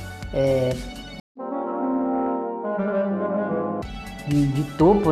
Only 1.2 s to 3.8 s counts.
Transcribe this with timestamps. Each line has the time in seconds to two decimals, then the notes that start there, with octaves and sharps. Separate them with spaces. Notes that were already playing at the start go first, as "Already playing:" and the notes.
1.38 G3 A#3 C4 F4 A#4
1.52 C#4
1.65 C4
1.73 C#4
1.80 C4
2.63 G#3
2.78 G3
2.86 G#3
2.92 G3
3.07 G#2 F3 C4 F4
3.20 G#3
3.28 G3
3.34 G#3
3.48 E3